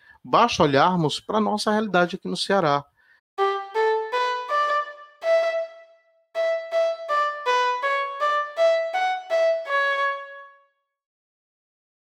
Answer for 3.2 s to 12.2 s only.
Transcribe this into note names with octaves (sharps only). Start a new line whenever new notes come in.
G4
A4
B4
D5
E5
E5
E5
D5
B4
C#5
D5
E5
F#5
E5
C#5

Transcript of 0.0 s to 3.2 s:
Basta olharmos para a nossa realidade aqui no Ceará.